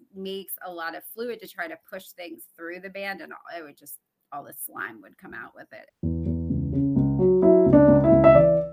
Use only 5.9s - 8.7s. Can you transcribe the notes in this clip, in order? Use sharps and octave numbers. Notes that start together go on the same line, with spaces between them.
E2
E2
C#2
C#3
C#2
F#3
F#3 E4
C#2
D4
C#2
E4
C#2
E5
E3 D5